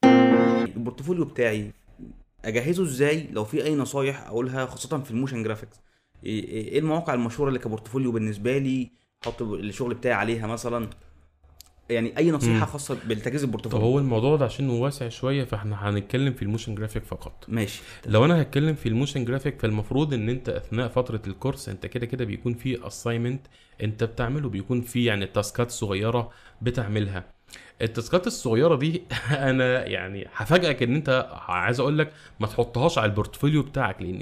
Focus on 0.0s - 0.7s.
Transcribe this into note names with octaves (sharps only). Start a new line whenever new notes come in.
A#2 C4
A#2